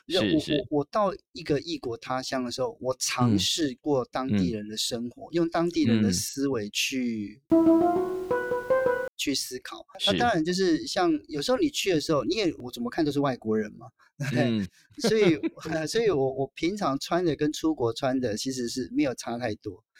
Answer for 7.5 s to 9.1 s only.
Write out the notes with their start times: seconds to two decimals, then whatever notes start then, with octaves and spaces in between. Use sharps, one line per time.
7.52 E4
7.66 E4
7.81 F4
7.96 F#4
8.31 B4
8.51 B4
8.70 C5
8.86 B4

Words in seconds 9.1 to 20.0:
去思考，那当然就是像有时候你去的时候，你也我怎么看都是外国人嘛，所以所以我我平常穿的跟出国穿的其实是没有差太多，